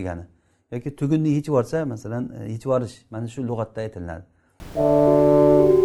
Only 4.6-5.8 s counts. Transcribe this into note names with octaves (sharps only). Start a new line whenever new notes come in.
D3 C#5 E5
F#4
F#4
F#4
G4
F#4